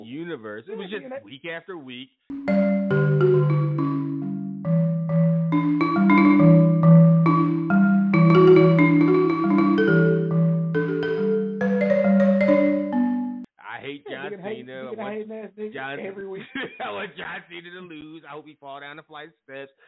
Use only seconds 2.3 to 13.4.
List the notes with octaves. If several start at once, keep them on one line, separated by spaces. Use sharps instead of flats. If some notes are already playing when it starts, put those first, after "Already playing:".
Already playing: C#4
G3 D5
D3 G4
F#4
D3
E4
C#4 E4
G3
E3
E3
D4
E4
G3
D4
E4
D4
E3
E3
D4 E4
G3
E3 E4
E4
F#4
F#4
E3 E4
D4
D4 E4
F#4
E4
E4
G3
D4
E4
A4
E3 G4
E3
D4 A4
G4
A4
G3
G3 B4
D5
C#5
G3
C#5
D5
D4 C#5
B3